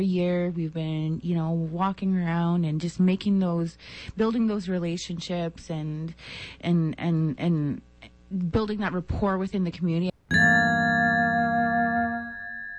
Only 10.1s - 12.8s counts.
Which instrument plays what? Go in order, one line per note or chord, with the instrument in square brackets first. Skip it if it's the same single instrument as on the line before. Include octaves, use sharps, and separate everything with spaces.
[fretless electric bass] E2 G2 A3 [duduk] A#3 [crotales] G#6 A6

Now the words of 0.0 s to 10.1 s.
year. We've been, you know, walking around and just making those, building those relationships and, and, and, and building that rapport within the community.